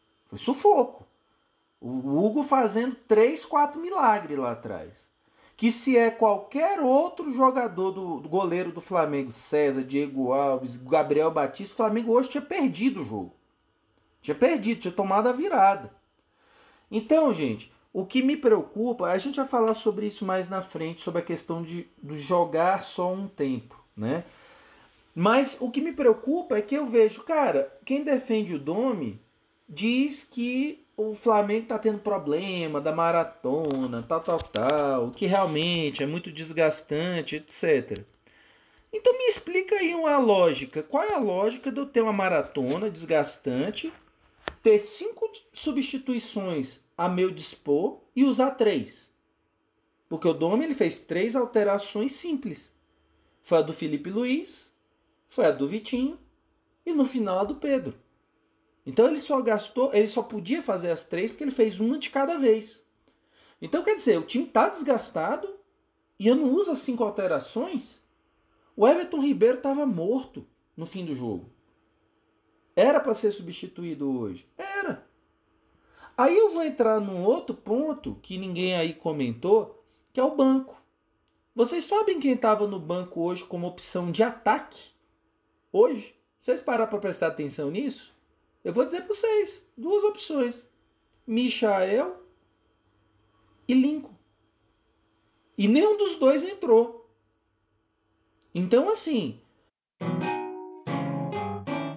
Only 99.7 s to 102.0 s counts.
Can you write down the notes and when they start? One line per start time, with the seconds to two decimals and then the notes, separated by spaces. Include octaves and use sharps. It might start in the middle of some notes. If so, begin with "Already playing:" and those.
100.01 B2 E3 F#3
100.21 D#4 F#4 G#5 A#5
100.87 C#3 E3 G#3 C4 C#4
101.32 G2 G#4
101.67 D#3 C#4 D4 E4